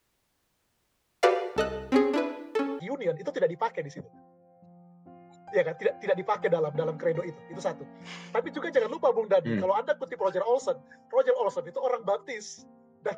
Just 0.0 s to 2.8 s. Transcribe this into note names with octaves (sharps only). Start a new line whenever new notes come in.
F#4 G4 A4 B4 D5 F5
C2 A4 D#5 F#6
C4 C#4 G#4
D4 E4 B4
C#4 A4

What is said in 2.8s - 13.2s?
union itu tidak dipakai di situ. Ya kan? Tidak tidak dipakai dalam dalam kredo itu. Itu satu. Tapi juga jangan lupa Bung Dadi hmm. kalau anda kutip Roger Olson Roger Olson itu orang baptis. Dan